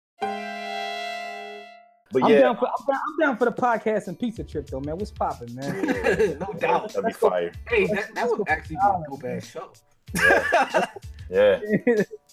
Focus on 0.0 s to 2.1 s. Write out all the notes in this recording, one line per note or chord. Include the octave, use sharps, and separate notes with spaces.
G#3 E5 F5 G5